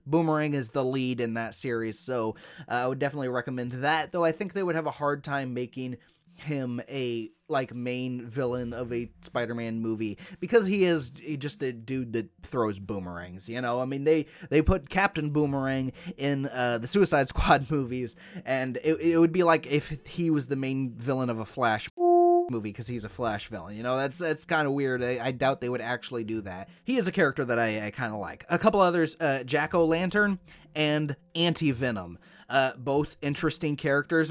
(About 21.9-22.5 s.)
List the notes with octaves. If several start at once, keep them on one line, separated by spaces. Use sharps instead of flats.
F4